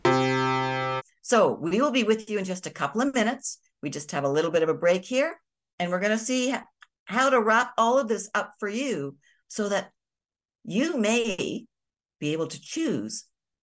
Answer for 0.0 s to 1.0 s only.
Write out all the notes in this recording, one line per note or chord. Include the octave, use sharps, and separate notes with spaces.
C3